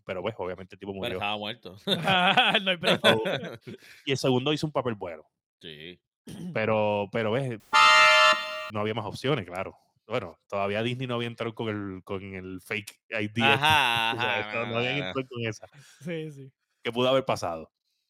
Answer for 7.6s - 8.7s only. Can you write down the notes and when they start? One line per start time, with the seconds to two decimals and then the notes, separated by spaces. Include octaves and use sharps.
7.74 D#5 A5 C6 D6 E6 F6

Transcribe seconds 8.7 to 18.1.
no había más opciones, claro. Bueno, todavía Disney no había entrado con el, con el fake ID. Ajá, O sea, ajá. esto no habían entrado con esa. Sí, sí. Que pudo haber pasado.